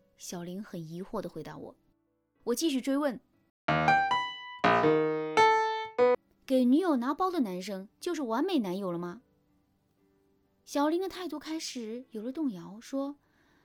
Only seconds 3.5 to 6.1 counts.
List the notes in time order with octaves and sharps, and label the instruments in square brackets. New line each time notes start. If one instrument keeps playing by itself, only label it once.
[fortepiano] D#2
G5
B5
A#1
D#3
A4
B3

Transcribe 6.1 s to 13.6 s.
给女友拿包的男生就是完美男友了吗？小林的态度开始有了动摇，说。